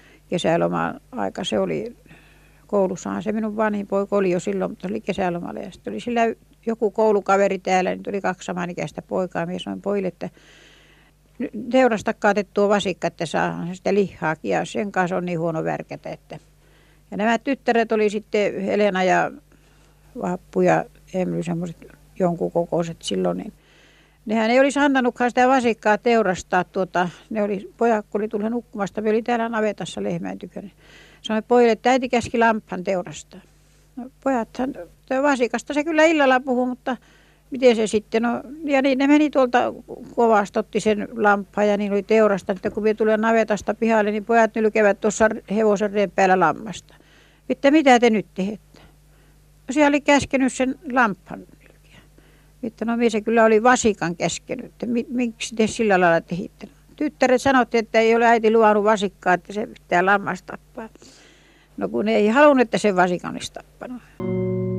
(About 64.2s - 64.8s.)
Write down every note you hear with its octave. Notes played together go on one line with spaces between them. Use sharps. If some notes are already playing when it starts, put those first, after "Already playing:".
Already playing: A#2 F#3 C6